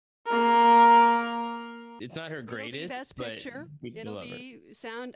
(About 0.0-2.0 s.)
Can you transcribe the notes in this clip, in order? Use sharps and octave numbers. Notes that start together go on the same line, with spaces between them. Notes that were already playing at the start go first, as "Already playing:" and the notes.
A#3 A#4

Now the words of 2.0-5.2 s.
It's not her greatest, best but picture. It'll be sound.